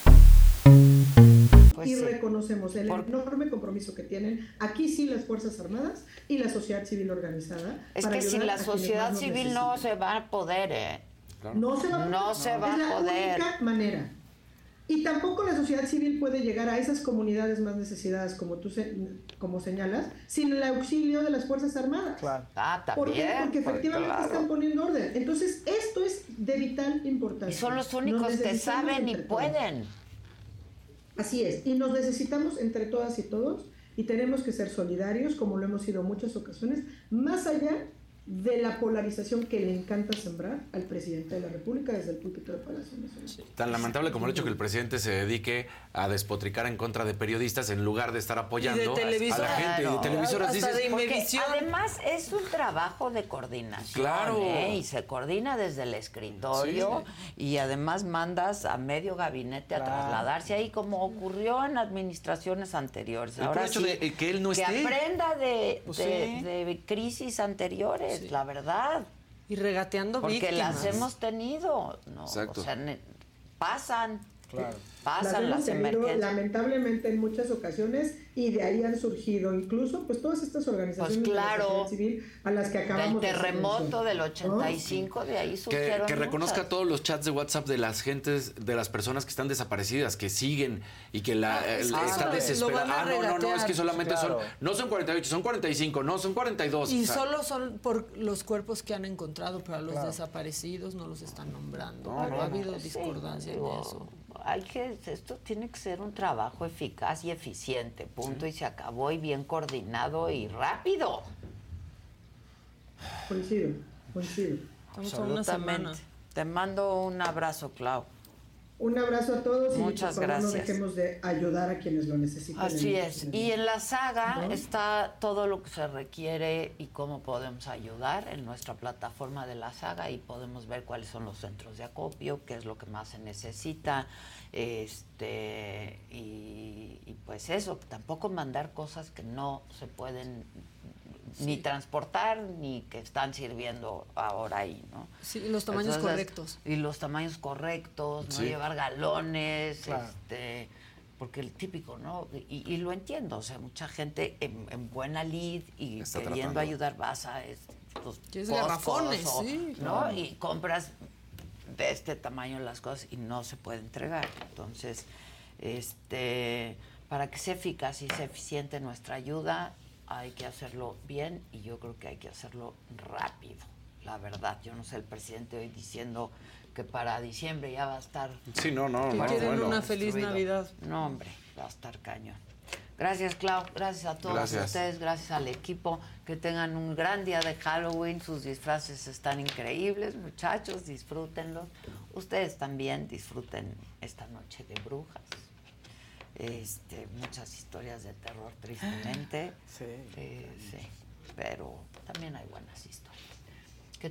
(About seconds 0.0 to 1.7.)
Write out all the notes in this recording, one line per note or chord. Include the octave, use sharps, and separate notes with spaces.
D1
C#3
A#2
A#1